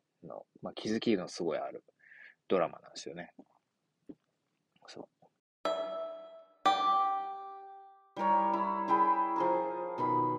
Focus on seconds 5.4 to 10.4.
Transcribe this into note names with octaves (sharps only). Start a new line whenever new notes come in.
E5
G4
G3 E4 A#4 C#5
E4
E4 G#4 G5 B5
F3 G#4 A#4
B2 D#3 B5